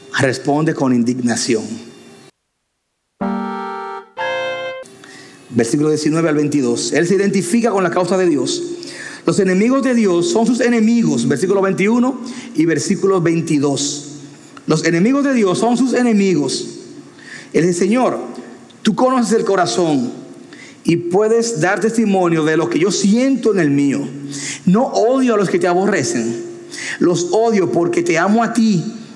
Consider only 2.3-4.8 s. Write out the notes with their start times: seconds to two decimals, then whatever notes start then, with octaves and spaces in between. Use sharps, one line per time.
3.21 G3 A#3 G4 A4 A#4
4.19 A#2 D3 C5 F5 A5 A#5 G#6